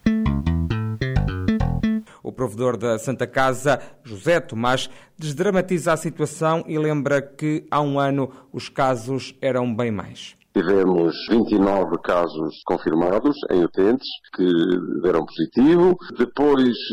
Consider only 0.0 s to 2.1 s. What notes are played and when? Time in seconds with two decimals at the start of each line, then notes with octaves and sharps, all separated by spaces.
0.06 A3
0.25 C#2
0.46 E2
0.70 A2
1.01 C3
1.16 G1
1.28 F#2
1.48 A3
1.60 E1
1.83 A3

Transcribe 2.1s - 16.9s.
O provedor da Santa Casa, José Tomás, desdramatiza a situação e lembra que há um ano os casos eram bem mais. Tivemos 29 casos confirmados em utentes que deram positivo. Depois